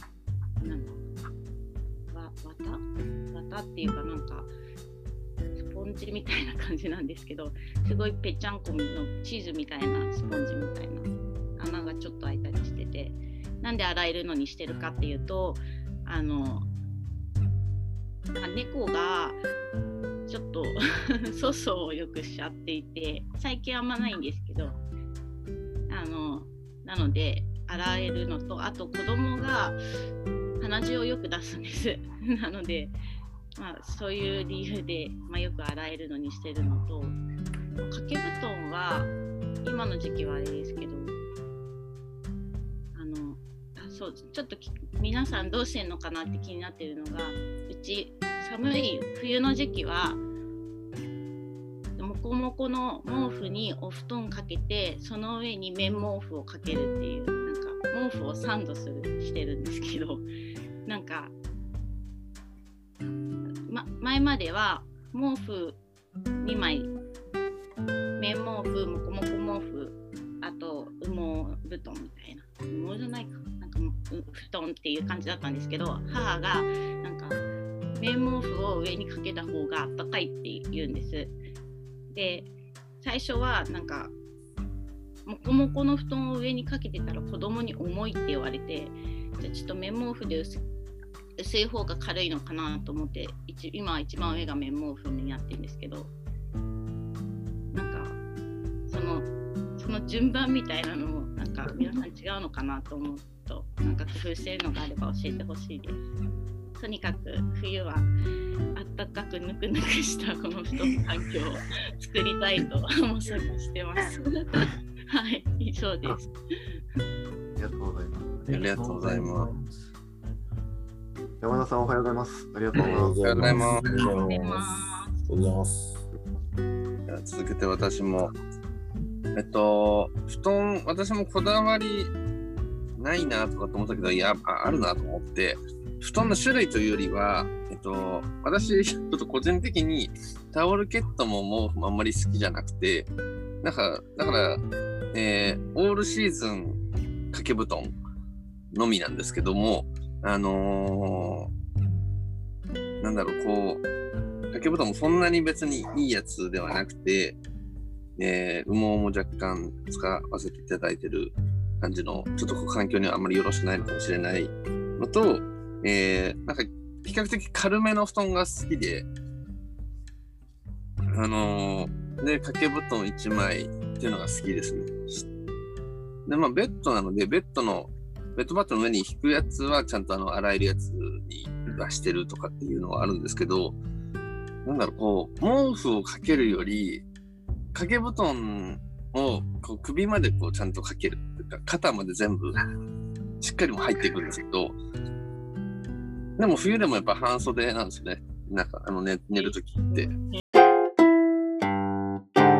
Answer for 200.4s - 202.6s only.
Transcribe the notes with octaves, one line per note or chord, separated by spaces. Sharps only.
F4 G#4 C5 F#5 G5
E4
G2
G#2 D3 G4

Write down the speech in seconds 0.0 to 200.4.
なんだ、わ、綿？綿っていうかなんか、スポンジみたいな感じなんですけど、すごいぺちゃんこのチーズみたいなスポンジみたいな穴がちょっと開いたりしててなんで洗えるのにしてるかっていうとあの猫がちょっと粗相をよくしちゃっていて最近あんまないんですけどあのなので洗えるのとあと子供が鼻血をよく出すんです。なのでまあ、そういう理由で、まあ、よく洗えるのにしてるのと掛け布団は今の時期はあれですけどあのあそうちょっとき皆さんどうしてんのかなって気になってるのがうち寒い冬の時期はもこもこの毛布にお布団かけてその上に綿毛布をかけるっていうなんか毛布をサンドするしてるんですけどなんかま、前までは毛布 2枚 綿毛布もこもこ毛布あと羽毛布団みたいな羽毛じゃないか。なんか布団っていう感じだったんですけど母がなんか綿毛布を上にかけた方があったかいって言うんです。で最初はなんかもこもこの布団を上にかけてたら子供に重いって言われてじゃあちょっと綿毛布で薄薄い方が軽いのかなと思って一今は一番上が綿毛布になってるんですけどなんかそのその順番みたいなのもなんか皆さん違うのかなと思っとなんか工夫してるのがあれば教えてほしいです。とにかく冬はあったかくぬくぬくしたこの布団環境を作りたいと模索してます。はい、以上です。ありがとうございます。ありがとうございます。山田さんおはようございます。ありがとうおございます。はようございます。ありがとうございます。ありがとうございます。じゃあ続けて私も。えっと、布団、私もこだわりないなとかと思ったけど、いや、ああるなと思って、布団の種類というよりは、えっと、私、 ちょっと個人的にタオルケットも毛布もあんまり好きじゃなくて、なんか、だから、えーオールシーズン掛け布団のみなんですけども、あのーなんだろう、こう、掛け布団もそんなに別にいいやつではなくて、えー羽毛も若干使わせていただいてる感じの、ちょっとこう環境にはあんまりよろしくないのかもしれないのと、えーなんか比較的軽めの布団が好きで、あのーで、掛け布団1枚っ ていうのが好きですね。で、まあ、ベッドなので、ベッドの、ベッドバットの上に引くやつはちゃんとあの、洗えるやつに出してるとかっていうのはあるんですけど、なんだろう、こう、毛布をかけるより、掛け布団をこう首までこうちゃんとかけるっていうか、肩まで全部しっかりも入っていくんですけど、でも冬でもやっぱ半袖なんですよね。なんかあの寝寝るときって。